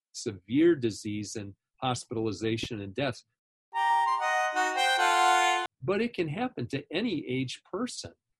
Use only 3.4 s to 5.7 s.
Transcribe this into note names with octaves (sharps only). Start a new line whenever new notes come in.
G4 A#5
C6
D#5 F#5
D#4 F#4
C5 G5
F4 A4 F#5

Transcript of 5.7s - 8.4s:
But it can happen to any age person.